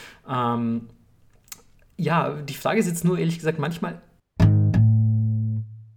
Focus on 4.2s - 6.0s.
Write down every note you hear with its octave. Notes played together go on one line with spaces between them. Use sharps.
G#2 D#3
A2